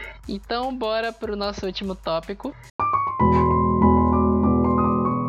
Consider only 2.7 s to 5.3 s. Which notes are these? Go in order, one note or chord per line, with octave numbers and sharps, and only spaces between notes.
D6
C#6
C6
E1 E2 B2 G#3 B5
C6
C6
E1 E2 B2 G#3 B5
C6
D6
E1 E2 B2 G#3 D6
C6
D#6
D6
B2 G#3 C#6